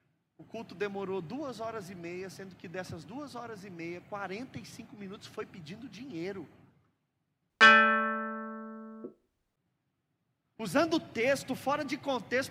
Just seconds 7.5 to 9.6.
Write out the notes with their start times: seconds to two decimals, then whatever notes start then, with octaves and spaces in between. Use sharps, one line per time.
7.61 A3 D5 G#5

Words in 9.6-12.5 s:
Usando o texto fora de contexto